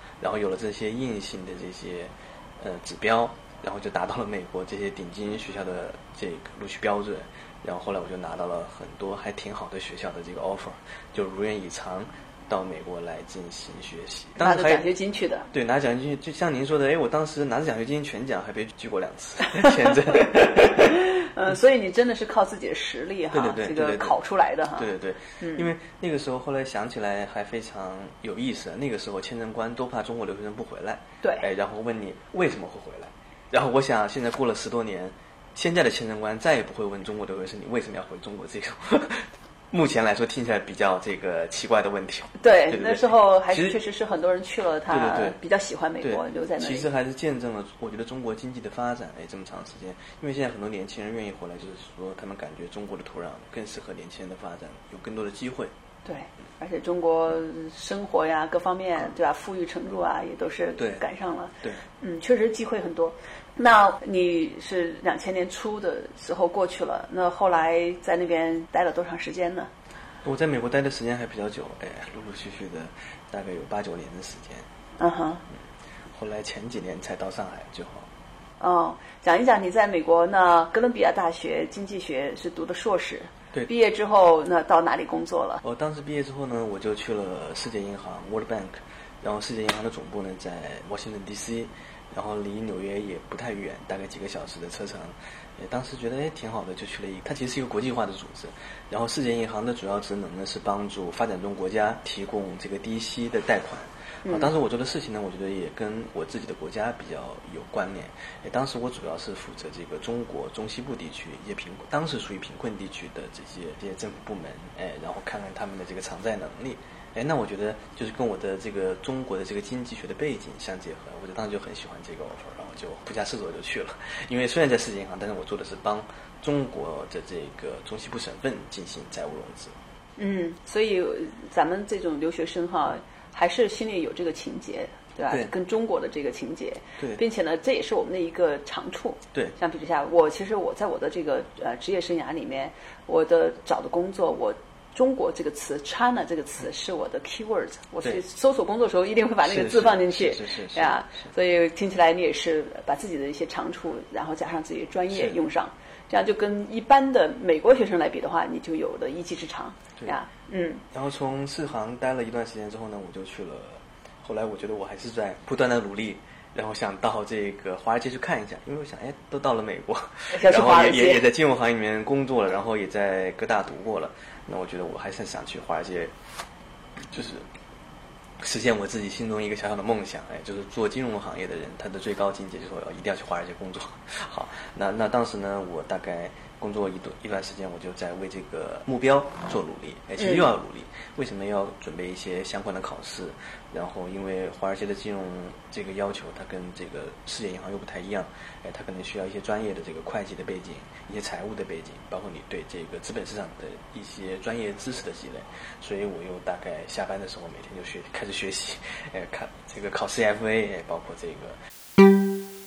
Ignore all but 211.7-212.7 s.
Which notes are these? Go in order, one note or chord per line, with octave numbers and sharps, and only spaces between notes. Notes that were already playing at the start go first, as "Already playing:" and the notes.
G3 G4